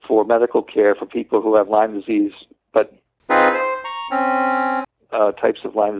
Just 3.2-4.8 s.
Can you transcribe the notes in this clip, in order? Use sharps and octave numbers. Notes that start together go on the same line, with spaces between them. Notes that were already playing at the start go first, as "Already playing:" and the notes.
C4 D#4 F4 G#4 B4
C5
A#5 C#6
C4 C#4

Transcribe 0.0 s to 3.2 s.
for medical care for people who have Lyme disease, but